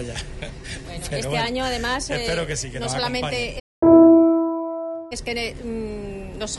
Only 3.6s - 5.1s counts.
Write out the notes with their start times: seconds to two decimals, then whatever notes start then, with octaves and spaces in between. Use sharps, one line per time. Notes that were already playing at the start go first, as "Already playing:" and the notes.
3.82 E4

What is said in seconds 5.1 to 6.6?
es que mm, nos